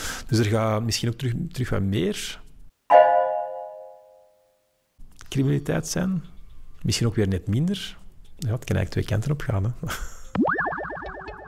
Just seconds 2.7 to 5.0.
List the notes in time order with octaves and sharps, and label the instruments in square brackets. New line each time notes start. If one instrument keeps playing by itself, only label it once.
[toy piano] C5 D#5 F5 G#5 B5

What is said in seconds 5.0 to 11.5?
criminaliteit zijn. Misschien ook weer net minder. Ja, het kan eigenlijk twee kanten op gaan. Hè.